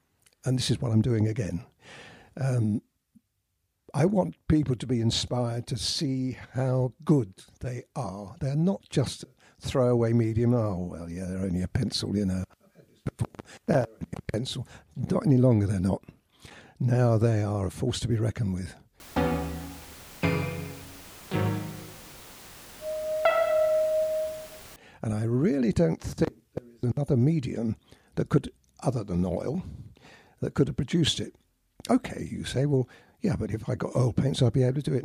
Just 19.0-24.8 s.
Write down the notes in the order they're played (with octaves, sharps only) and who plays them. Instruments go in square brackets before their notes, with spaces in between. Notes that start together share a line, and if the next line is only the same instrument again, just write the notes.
[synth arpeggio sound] D#2 E3 B3 C#4
F#2 C#3 E3 C7 D7 D#7
G#2 D#3 F#3
[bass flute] D#5
[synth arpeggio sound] E5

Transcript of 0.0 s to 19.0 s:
And this is what I'm doing again. Um, I want people to be inspired to see how good they are. They're not just throwaway medium. Oh, well, yeah, they're only a pencil, you know. They're a pencil. Not any longer, they're not. Now they are a force to be reckoned with.